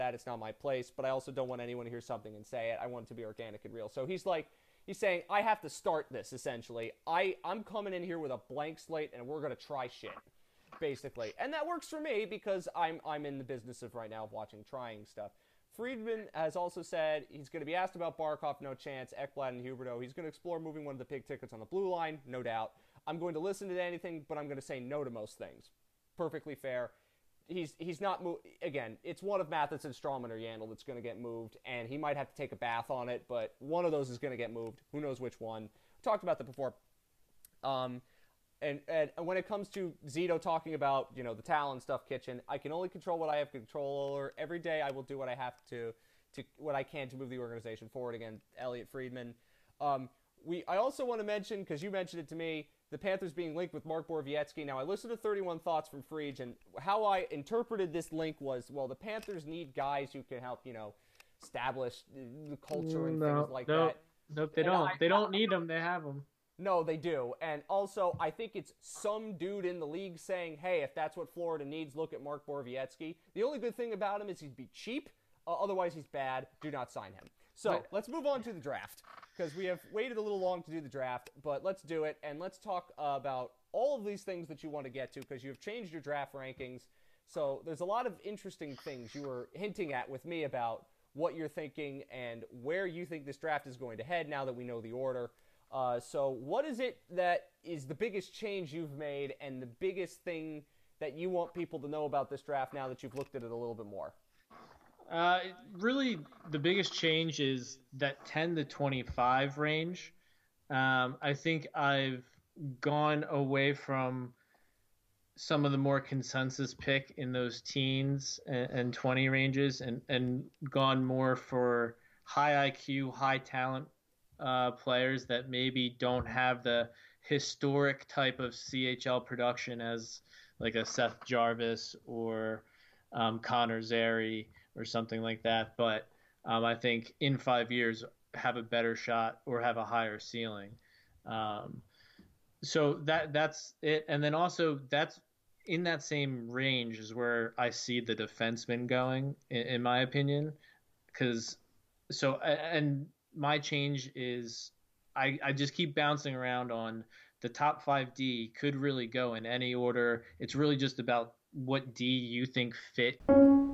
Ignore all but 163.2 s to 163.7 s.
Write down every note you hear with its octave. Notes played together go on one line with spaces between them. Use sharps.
C#4